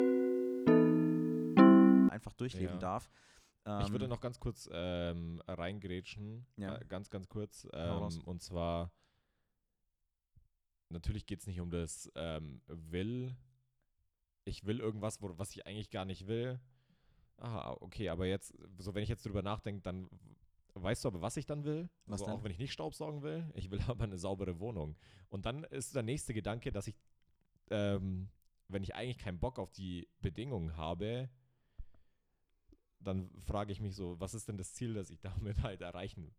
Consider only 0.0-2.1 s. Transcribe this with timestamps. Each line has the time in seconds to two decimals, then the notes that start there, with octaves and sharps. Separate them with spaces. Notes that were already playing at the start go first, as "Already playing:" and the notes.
Already playing: C4 F#4 B4
0.67 E3 B3 D#4 A4
1.57 G3 C4 E4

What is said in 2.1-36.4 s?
einfach durchleben ja. darf. Ähm, ich würde noch ganz kurz ähm, reingrätschen, ja. äh, ganz, ganz kurz. Ähm, und zwar, natürlich geht es nicht um das ähm, Will. Ich will irgendwas, wo, was ich eigentlich gar nicht will. Aha, okay, aber jetzt, so wenn ich jetzt drüber nachdenke, dann weißt du aber, was ich dann will? Was also auch wenn ich nicht Staubsaugen will, ich will aber eine saubere Wohnung. Und dann ist der nächste Gedanke, dass ich, ähm, wenn ich eigentlich keinen Bock auf die Bedingungen habe, dann frage ich mich so, was ist denn das Ziel, das ich damit halt erreichen